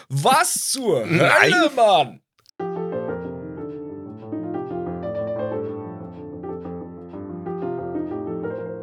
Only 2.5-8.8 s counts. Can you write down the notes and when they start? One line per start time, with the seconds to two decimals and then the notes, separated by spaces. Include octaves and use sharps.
2.60 F3 G4
2.76 F3 A4
2.92 A#2 C5
3.08 F2 A#4
3.25 C3
3.41 D#3
3.57 D3 A4
3.73 D3
3.89 G2
4.06 A2
4.22 A2
4.32 D#4
4.38 F3
4.43 F4
4.54 C3 G4
4.70 F2 F4
4.86 F2
5.03 A2 D5
5.15 D5
5.19 A2
5.27 D5
5.36 A2 C5
5.52 G2 A4
5.67 G2
5.84 F3
6.00 F2
6.16 D3
6.33 F2
6.43 G4
6.49 F2 A4
6.65 F2
6.81 F2
6.97 F3
7.13 G2
7.29 F3
7.46 F3 G4
7.62 C3 F4
7.78 F2 F4
7.94 F3 D#4
8.11 A2 G4
8.27 F3 A4
8.43 A2 A#4
8.50 C5
8.58 F3 A#4
8.66 C5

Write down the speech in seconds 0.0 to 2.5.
Was zur Nein. Hölle, Mann?